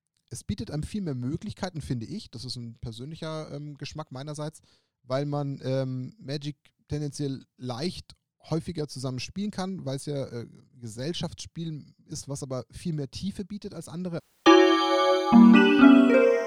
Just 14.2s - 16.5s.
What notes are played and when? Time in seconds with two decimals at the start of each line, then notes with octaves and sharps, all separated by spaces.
14.46 E4 F#4 C#5 G#5 D6 G7
15.32 G3 A#3
15.54 D4 G4 D#7 E7 F#7
15.79 B3 C#4 E5
16.10 A#4 C5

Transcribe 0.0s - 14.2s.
es bietet einem viel mehr Möglichkeiten, finde ich. Das ist ein persönlicher ähm, Geschmack meinerseits, weil man ähm, Magic tendenziell leicht häufiger zusammen spielen kann, weil es ja äh, Gesellschaftsspiel ist, was aber viel mehr Tiefe bietet als andere.